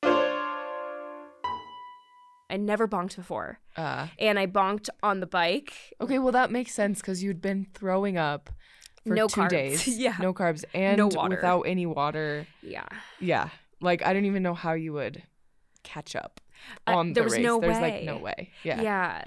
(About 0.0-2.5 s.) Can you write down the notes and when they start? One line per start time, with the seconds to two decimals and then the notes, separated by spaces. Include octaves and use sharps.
0.03 D4 F4 C5 C#5
1.44 B5